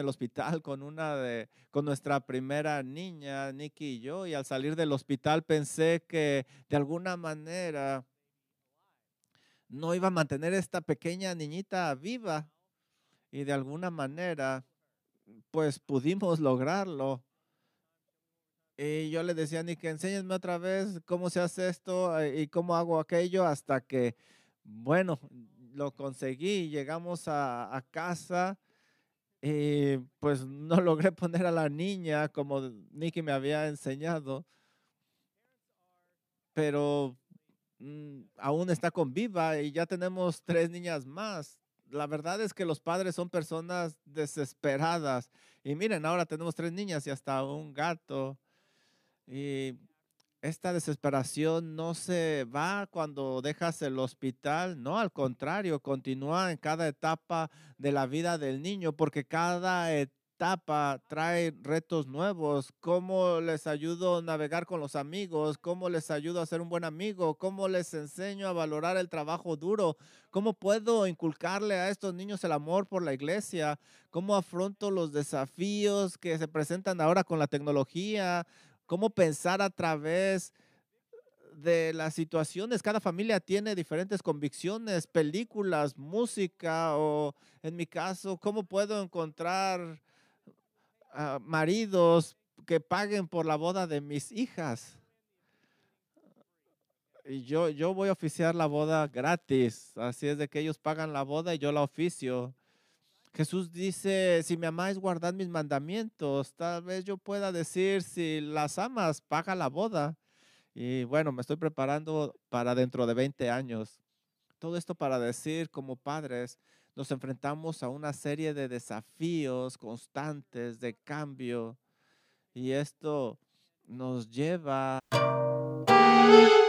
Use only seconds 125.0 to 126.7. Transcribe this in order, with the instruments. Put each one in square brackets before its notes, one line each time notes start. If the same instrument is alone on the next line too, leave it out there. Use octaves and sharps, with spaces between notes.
[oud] C3 D#3 D5
[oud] D#2 A#3 B3 [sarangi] G4 [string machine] G#4 F#5
[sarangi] A4